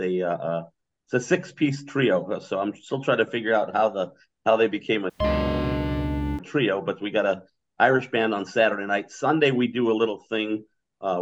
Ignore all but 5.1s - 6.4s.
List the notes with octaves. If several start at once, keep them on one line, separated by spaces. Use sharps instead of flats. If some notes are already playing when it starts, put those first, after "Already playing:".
C#2 F#2 B2 D4 D#5 C6